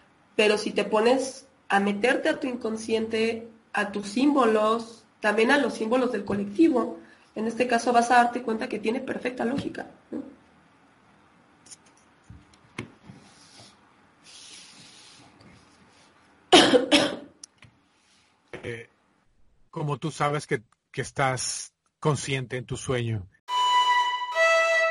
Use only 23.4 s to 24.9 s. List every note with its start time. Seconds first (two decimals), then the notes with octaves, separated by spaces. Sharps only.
23.50 B5
24.34 E5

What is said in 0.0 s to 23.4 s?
pero si te pones a meterte a tu inconsciente, a tus símbolos, también a los símbolos del colectivo, en este caso vas a darte cuenta que tiene perfecta lógica. Eh, como tú sabes que que estás consciente en tu sueño?